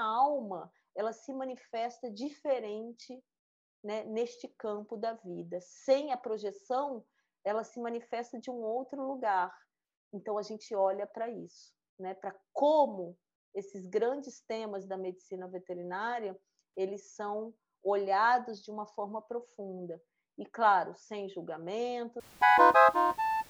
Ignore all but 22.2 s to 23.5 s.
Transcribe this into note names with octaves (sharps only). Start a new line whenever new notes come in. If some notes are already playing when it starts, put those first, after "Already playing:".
F#5 G#5 B5
D#4 F4 B4
C5 E5 G#5 D#6
D#4 F4
A5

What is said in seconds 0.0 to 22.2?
alma ela se manifesta diferente né, neste campo da vida. Sem a projeção, ela se manifesta de um outro lugar. Então a gente olha para isso, né, para como esses grandes temas da medicina veterinária eles são olhados de uma forma profunda. E claro, sem julgamento,